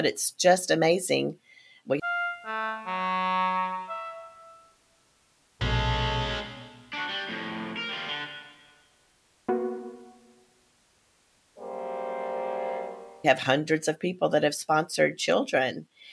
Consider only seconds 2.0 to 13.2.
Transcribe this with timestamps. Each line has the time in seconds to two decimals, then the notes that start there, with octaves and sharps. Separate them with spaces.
2.03 F5
2.46 A3
2.87 F#3
3.89 E5
5.61 A#1 B2 G#3 C#4 A4 A5
6.93 D4 F#4
7.09 G3
7.29 F2 A2
7.77 A#4
7.89 G3 F4
8.07 D3
9.49 A#3 B3 F#4
11.58 F#2 G3 A#3 G#4 C5 D5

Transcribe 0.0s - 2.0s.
it's just amazing. We